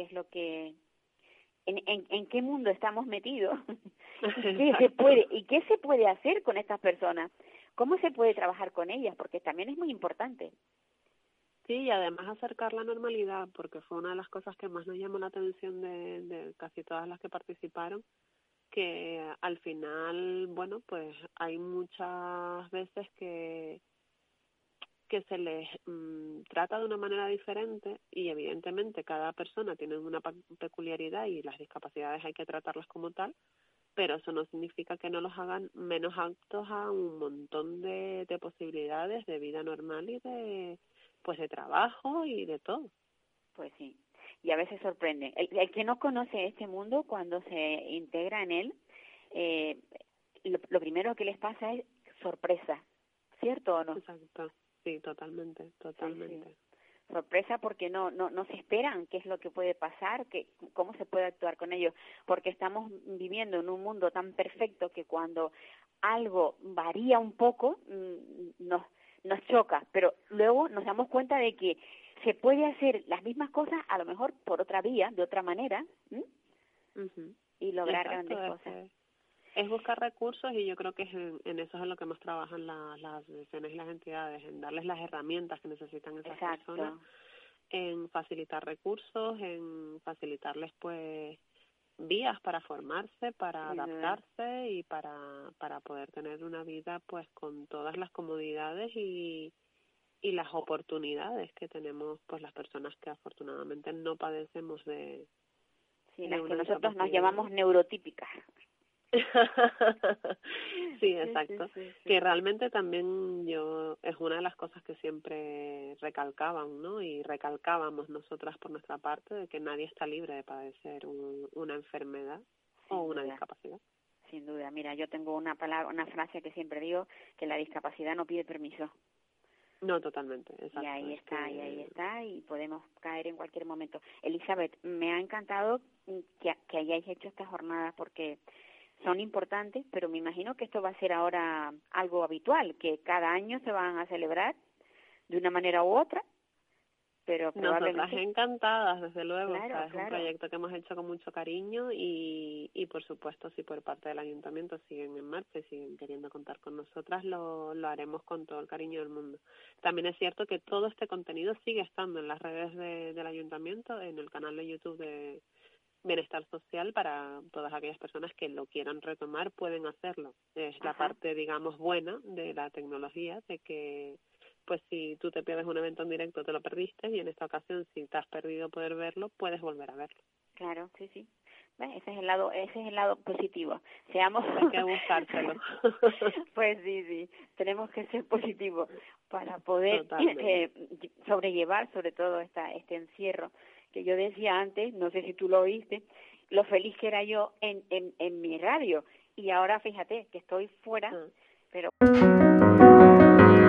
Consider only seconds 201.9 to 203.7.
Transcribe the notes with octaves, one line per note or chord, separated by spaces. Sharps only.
B3
F#3
D#4
G#2
B3 F#4
F#3
D#4
G#2